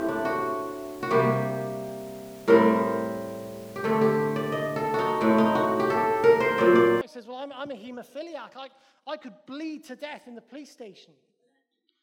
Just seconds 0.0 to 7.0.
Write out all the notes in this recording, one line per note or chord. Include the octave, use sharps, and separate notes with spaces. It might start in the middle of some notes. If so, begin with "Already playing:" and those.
Already playing: A2 A3 C4 G4
D4
F#4
F#4
C3 G3 A#3 G4
A2 G3 C4 A#4
G4
D3 A3 C4 A4
G4
D5
D#5
A4
D#4 F#4
A2 A3 C4
D#4
F#4
G4
A4
A#4
C5
A#2 F#3 C4 D5
D5